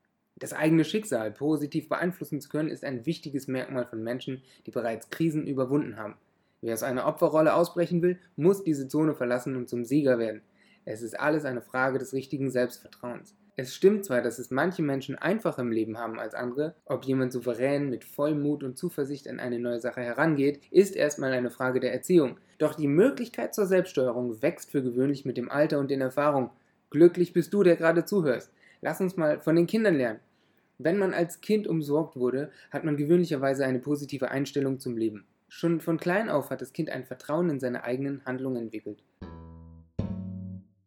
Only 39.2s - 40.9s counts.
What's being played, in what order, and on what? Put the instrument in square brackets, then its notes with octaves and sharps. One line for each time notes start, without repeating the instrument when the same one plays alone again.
[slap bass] E2
G2 F#3 A3